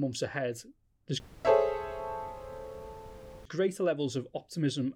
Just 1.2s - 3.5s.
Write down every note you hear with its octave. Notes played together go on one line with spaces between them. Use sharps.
G#4 A4 C5 C#5 E5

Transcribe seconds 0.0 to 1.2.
months ahead, there's